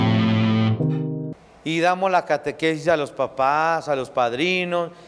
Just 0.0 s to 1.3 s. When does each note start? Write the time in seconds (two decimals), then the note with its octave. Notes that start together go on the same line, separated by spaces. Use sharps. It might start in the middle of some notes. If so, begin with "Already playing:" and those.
Already playing: F2 A2 C3 F3
0.80 C3 D#3